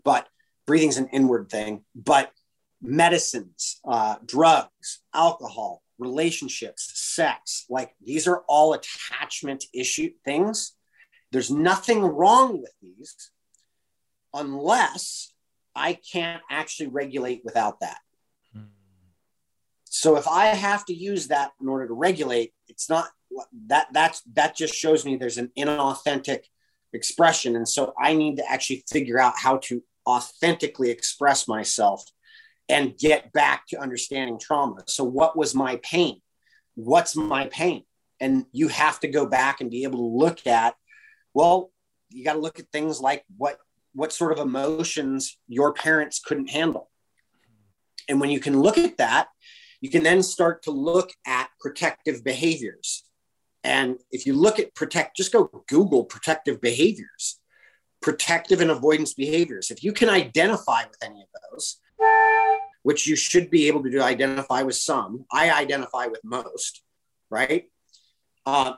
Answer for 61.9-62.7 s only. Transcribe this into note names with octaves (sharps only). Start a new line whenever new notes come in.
A4 G5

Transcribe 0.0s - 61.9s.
but breathing's an inward thing, but medicines, uh, drugs, alcohol, relationships, sex, like these are all attachment issue things. There's nothing wrong with these unless I can't actually regulate without that. So if I have to use that in order to regulate, it's not that that's that just shows me there's an inauthentic expression. And so I need to actually figure out how to authentically express myself and get back to understanding trauma. So what was my pain? What's my pain? And you have to go back and be able to look at, well, you got to look at things like what what sort of emotions your parents couldn't handle. And when you can look at that, you can then start to look at protective behaviors. And if you look at protect, just go Google protective behaviors, protective and avoidance behaviors. If you can identify with any of those,